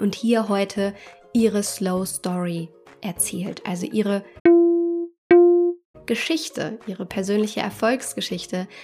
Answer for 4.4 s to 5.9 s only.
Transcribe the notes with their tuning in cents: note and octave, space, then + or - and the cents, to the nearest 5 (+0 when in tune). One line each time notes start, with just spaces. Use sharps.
F4 -40
F4 +0